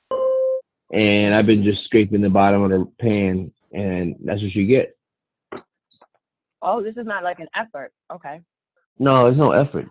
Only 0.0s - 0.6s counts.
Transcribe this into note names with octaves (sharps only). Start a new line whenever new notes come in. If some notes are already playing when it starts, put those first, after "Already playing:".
C5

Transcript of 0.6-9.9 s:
and I've been just scraping the bottom of the pan, and that's what you get. Oh, this is not like an effort. Okay. No, it's no effort.